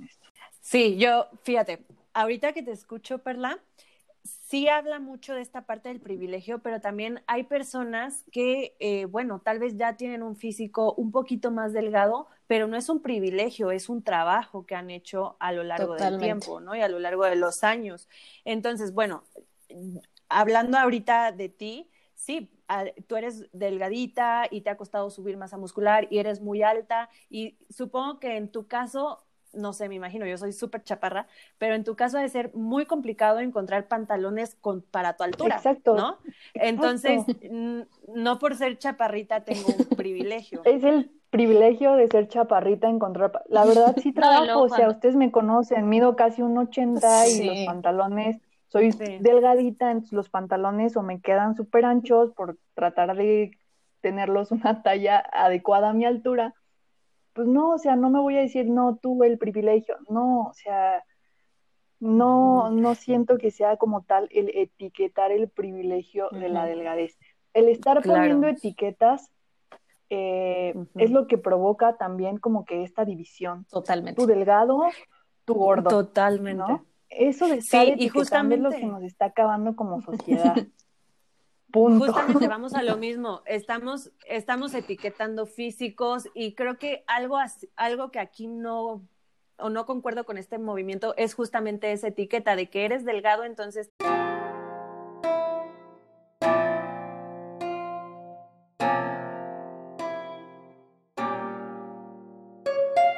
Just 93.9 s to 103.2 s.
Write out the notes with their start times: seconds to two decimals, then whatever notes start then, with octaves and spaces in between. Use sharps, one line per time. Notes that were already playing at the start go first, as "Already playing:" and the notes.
94.00 G4
94.04 A#2 F3 G#3 C4 F4
95.24 E4
96.42 A#2 F3 C4 E4
97.61 F4
98.80 C3 F3 A#3 C#4
99.99 E4
101.17 A#2 G3 A#3 C#4 G4
102.66 C#5
102.96 F5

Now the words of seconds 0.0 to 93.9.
esto. Sí, yo, fíjate, ahorita que te escucho, Perla, sí habla mucho de esta parte del privilegio, pero también hay personas que, eh, bueno, tal vez ya tienen un físico un poquito más delgado, pero no es un privilegio, es un trabajo que han hecho a lo largo del tiempo, ¿no? Y a lo largo de los años. Entonces, bueno, hablando ahorita de ti, sí, tú eres delgadita y te ha costado subir masa muscular y eres muy alta y supongo que en tu caso no sé, me imagino, yo soy súper chaparra, pero en tu caso debe ser muy complicado encontrar pantalones con, para tu altura, Exacto. ¿no? Entonces, no por ser chaparrita tengo un privilegio. Es el privilegio de ser chaparrita encontrar, la verdad sí trabajo, o sea, ustedes me conocen, mido casi un 80 y los pantalones, soy delgadita, entonces los pantalones o me quedan súper anchos por tratar de tenerlos una talla adecuada a mi altura, pues no, o sea, no me voy a decir, no, tuve el privilegio, no, o sea, no, no siento que sea como tal el etiquetar el privilegio de la delgadez. El estar poniendo etiquetas eh, es lo que provoca también como que esta división. Totalmente. Tu delgado, tu gordo. Totalmente. Eso de estar y justamente es lo que nos está acabando como sociedad. Justamente vamos a lo mismo. Estamos, estamos etiquetando físicos y creo que algo, algo que aquí no o no concuerdo con este movimiento es justamente esa etiqueta de que eres delgado, entonces